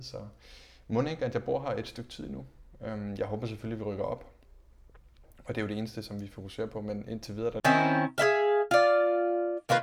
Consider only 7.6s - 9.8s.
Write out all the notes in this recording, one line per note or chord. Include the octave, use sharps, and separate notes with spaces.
D#3 C4 C#4 E4
G#4 B4 E5 F5
F4 D5
D#3 A#3 F4 B4